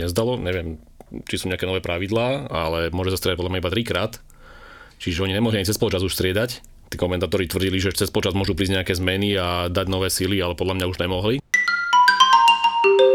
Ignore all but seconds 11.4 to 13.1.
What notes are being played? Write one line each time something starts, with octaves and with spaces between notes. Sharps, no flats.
B6
F6
B5
G6
C6
A#5
F7
A#5
G4
C5